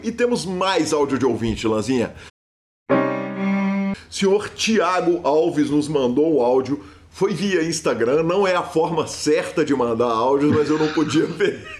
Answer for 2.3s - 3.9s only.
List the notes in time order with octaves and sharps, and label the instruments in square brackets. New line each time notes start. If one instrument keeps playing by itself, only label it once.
[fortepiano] C3 C#4 D#4 [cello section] G3
[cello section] G3